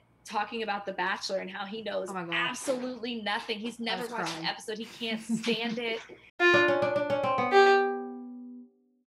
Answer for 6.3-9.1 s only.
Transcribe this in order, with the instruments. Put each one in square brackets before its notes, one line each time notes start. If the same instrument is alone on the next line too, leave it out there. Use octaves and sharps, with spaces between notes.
[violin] F4
[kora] D4
C#4
D4
D4
C#4
C4
B3
[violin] G4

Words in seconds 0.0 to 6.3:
talking about The Bachelor and how he knows Oh absolutely nothing. He's never watched crying. an episode. He can't stand it.